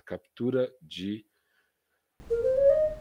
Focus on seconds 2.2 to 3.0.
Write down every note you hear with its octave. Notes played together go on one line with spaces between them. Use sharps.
A#4
C5
C#5
D#5